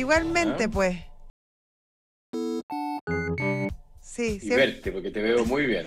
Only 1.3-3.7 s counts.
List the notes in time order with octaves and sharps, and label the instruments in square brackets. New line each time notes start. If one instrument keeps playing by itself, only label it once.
[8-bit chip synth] B3 E4 A4
D4 F#5 A5
[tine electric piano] F2 E3 G#4 [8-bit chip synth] F#6 C7
[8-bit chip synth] C3 [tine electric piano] G3 D4 C#7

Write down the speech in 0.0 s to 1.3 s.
Igualmente, ¿Ah? pues.